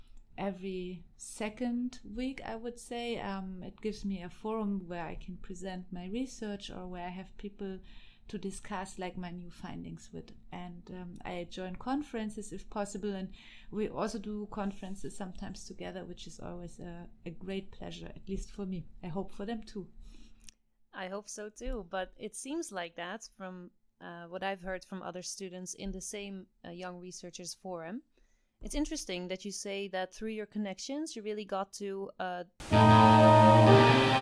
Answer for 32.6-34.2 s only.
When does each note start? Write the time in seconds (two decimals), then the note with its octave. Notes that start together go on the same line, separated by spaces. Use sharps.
32.72 A2 D#4
32.88 A2
33.20 D#4
33.66 A#2 G4
33.74 C3
33.80 A#2
33.90 C3